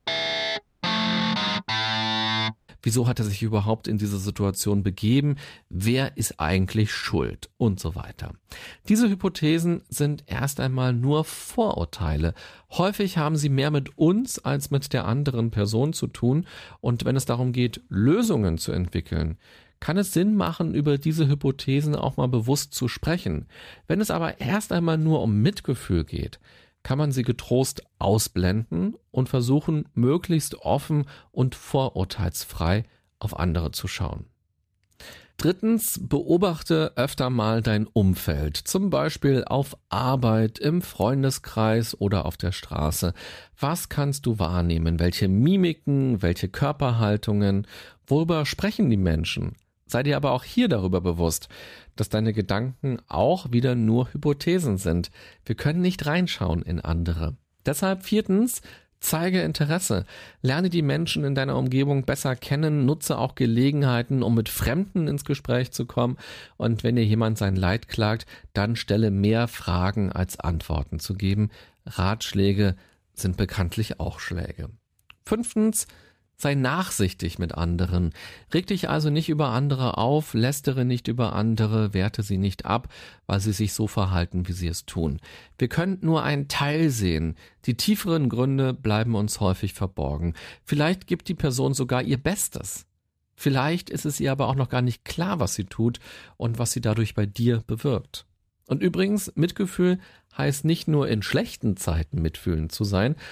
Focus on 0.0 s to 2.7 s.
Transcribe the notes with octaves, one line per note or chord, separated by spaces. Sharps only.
G#4 E5
F3 A3
F#3 G#3
A2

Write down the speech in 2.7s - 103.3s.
Wieso hat er sich überhaupt in diese Situation begeben? Wer ist eigentlich schuld? Und so weiter. Diese Hypothesen sind erst einmal nur Vorurteile. Häufig haben sie mehr mit uns als mit der anderen Person zu tun. Und wenn es darum geht, Lösungen zu entwickeln, kann es Sinn machen, über diese Hypothesen auch mal bewusst zu sprechen. Wenn es aber erst einmal nur um Mitgefühl geht, kann man sie getrost ausblenden und versuchen, möglichst offen und vorurteilsfrei auf andere zu schauen. Drittens, beobachte öfter mal dein Umfeld, zum Beispiel auf Arbeit, im Freundeskreis oder auf der Straße. Was kannst du wahrnehmen? Welche Mimiken, welche Körperhaltungen? Worüber sprechen die Menschen? Sei dir aber auch hier darüber bewusst, dass deine Gedanken auch wieder nur Hypothesen sind. Wir können nicht reinschauen in andere. Deshalb viertens, Zeige Interesse. Lerne die Menschen in deiner Umgebung besser kennen, nutze auch Gelegenheiten, um mit Fremden ins Gespräch zu kommen. Und wenn dir jemand sein Leid klagt, dann stelle mehr Fragen als Antworten zu geben. Ratschläge sind bekanntlich auch Schläge. Fünftens, Sei nachsichtig mit anderen. Reg dich also nicht über andere auf, lästere nicht über andere, werte sie nicht ab, weil sie sich so verhalten, wie sie es tun. Wir können nur einen Teil sehen. Die tieferen Gründe bleiben uns häufig verborgen. Vielleicht gibt die Person sogar ihr Bestes. Vielleicht ist es ihr aber auch noch gar nicht klar, was sie tut und was sie dadurch bei dir bewirkt. Und übrigens, Mitgefühl heißt nicht nur in schlechten Zeiten mitfühlend zu sein,